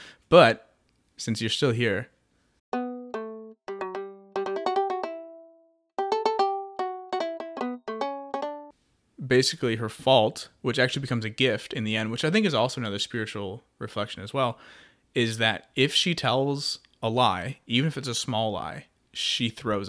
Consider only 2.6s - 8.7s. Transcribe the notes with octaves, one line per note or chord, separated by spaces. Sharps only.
B3
A3
G3
F#3
G3
G3
G3
E4
F#4
G4
F#4
E4
G4
A4
A4
G4
F#4
F#4
E4
E4
C#4
B3
A3
C#4
C#4
D4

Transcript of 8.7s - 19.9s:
basically her fault, which actually becomes a gift in the end, which I think is also another spiritual reflection as well, is that if she tells a lie, even if it's a small lie, she throws